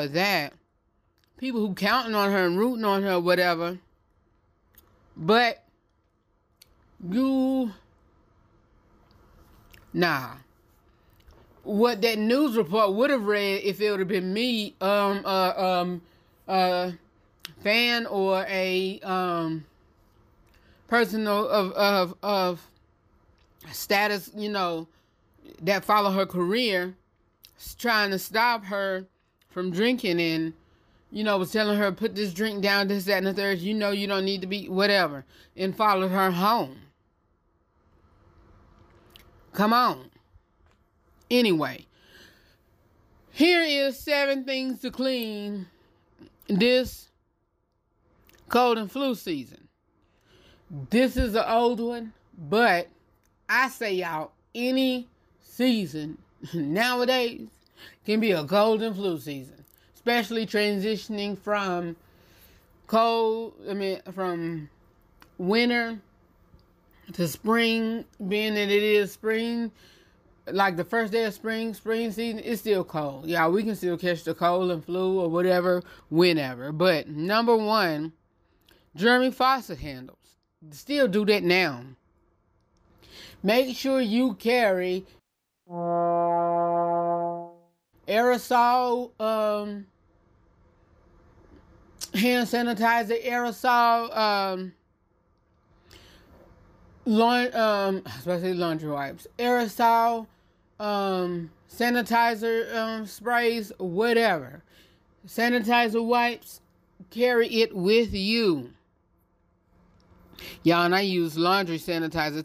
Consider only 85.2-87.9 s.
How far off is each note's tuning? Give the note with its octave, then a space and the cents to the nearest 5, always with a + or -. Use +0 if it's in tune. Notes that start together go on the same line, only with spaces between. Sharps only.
F3 -35